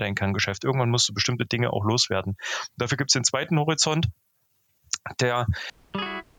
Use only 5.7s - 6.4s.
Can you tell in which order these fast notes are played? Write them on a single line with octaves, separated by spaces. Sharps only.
G3 G#4 F#4 E4